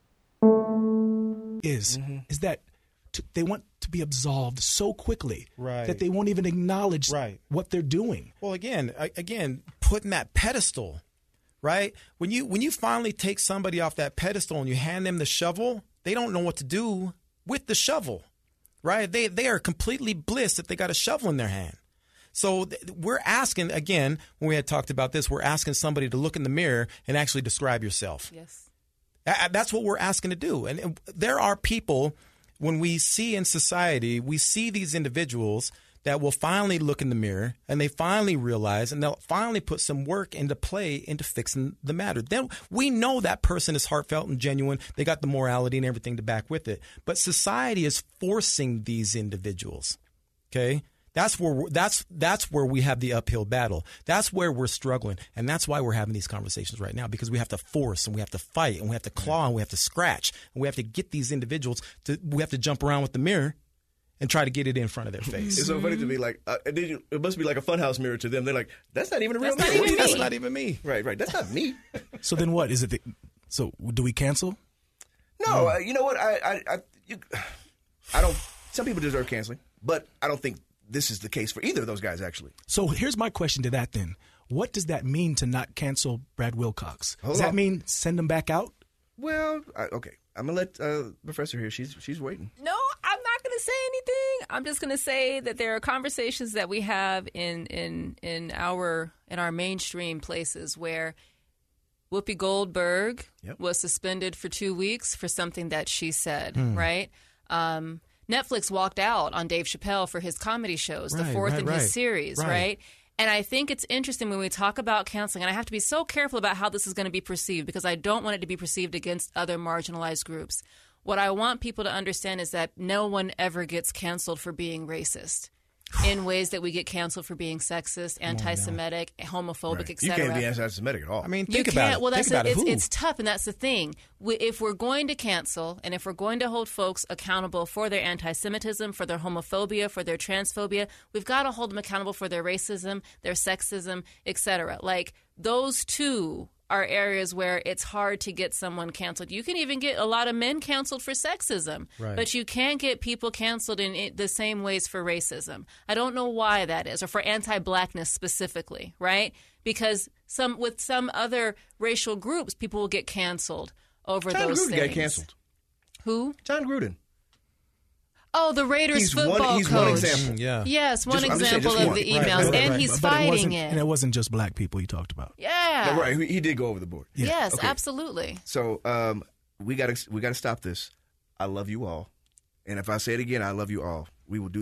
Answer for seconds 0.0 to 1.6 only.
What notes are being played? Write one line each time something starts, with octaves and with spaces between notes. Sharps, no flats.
A3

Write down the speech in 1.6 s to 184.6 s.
is Mm-hmm. is that to, they want to be absolved so quickly Right. that they won't even acknowledge Right. what they're doing. Well, again, again, putting that pedestal, right? When you when you finally take somebody off that pedestal and you hand them the shovel, they don't know what to do with the shovel, right? They they are completely blissed that they got a shovel in their hand. So th- we're asking again when we had talked about this, we're asking somebody to look in the mirror and actually describe yourself. Yes. A- That's what we're asking to do. And and there are people, when we see in society, we see these individuals that will finally look in the mirror and they finally realize and they'll finally put some work into play into fixing the matter. Then we know that person is heartfelt and genuine. They got the morality and everything to back with it. But society is forcing these individuals. Okay. That's where we're, that's that's where we have the uphill battle. That's where we're struggling, and that's why we're having these conversations right now because we have to force and we have to fight and we have to claw and we have to scratch and we have to get these individuals to we have to jump around with the mirror and try to get it in front of their face. It's so funny to me. Like, uh, did you, it must be like a funhouse mirror to them. They're like, "That's not even a real That's not mirror." even What are you me. that's not even me. Right, right. That's not me. So then what is it? That, so do we cancel? No, uh, you know what? I, I, I, you, I don't. Some people deserve canceling, but I don't think this is the case for either of those guys. Actually, So here's my question to that then. What does that mean to not cancel Brad Wilcox? Hold does that on. mean send him back out? well, I, okay. I'm gonna let uh, Professor here. She's she's waiting. No, I'm not going to say anything. I'm just going to say that there are conversations that we have in in in our in our mainstream places where Whoopi Goldberg Yep. was suspended for two weeks for something that she said, Hmm. right? Um, Netflix walked out on Dave Chappelle for his comedy shows, the fourth right, in right. his series, Right. right? And I think it's interesting when we talk about counseling, and I have to be so careful about how this is going to be perceived because I don't want it to be perceived against other marginalized groups. What I want people to understand is that no one ever gets canceled for being racist in ways that we get canceled for being sexist, anti-Semitic, homophobic, You etc. can't be anti-Semitic at all. I mean, You think can't. about it. Well, that's think about it. it. It's, it's tough, and that's the thing. We, if we're going to cancel, and if we're going to hold folks accountable for their anti-Semitism, for their homophobia, for their transphobia, we've got to hold them accountable for their racism, their sexism, etc. Like those two are areas where it's hard to get someone canceled. You can even get a lot of men canceled for sexism, Right. but you can't get people canceled in it, the same ways for racism. I don't know why that is, or for anti-blackness specifically, right? Because some with some other racial groups, people will get canceled over Jon those Gruden things. got canceled. Who? Jon Gruden. Oh, the Raiders He's one- football he's one coach. example. Mm, yeah. Yes, one Just- I'm saying, example of one. the emails, right, and right. he's But it fighting wasn't, it. and it wasn't just black people you talked about. yeah. No, right. He, he did go over the board. Yes, Okay. absolutely. So um, we got to we got to stop this. I love you all, and if I say it again, I love you all. We will do